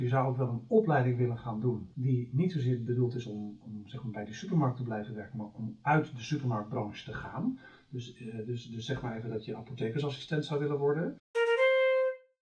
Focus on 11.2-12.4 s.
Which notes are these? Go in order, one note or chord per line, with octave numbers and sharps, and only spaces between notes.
A#4
A#4
C5